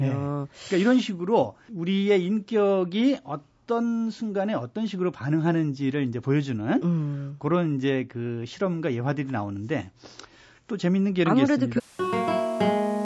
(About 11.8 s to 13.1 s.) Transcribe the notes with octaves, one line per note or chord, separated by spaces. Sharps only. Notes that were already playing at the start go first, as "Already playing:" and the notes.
F#4
A#3
E4
G#3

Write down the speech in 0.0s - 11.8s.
네. 그러니까 이런 식으로 우리의 인격이 어떤 순간에 어떤 식으로 반응하는지를 이제 보여주는 음. 그런 이제 그 실험과 예화들이 나오는데 또 재밌는 게 이런 아무래도 게 있습니다.